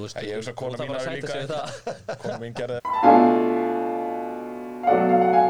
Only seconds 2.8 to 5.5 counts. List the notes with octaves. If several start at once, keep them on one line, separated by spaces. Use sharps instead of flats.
B5
A5
B2 A3 D4 F4 F5 G#5
F5
B2 F#3 A3 D5 F#5
F5
F#5
F5 G#5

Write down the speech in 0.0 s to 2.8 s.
þú veist ég hugsa að kona mín hafi að líka. Kona mín gerði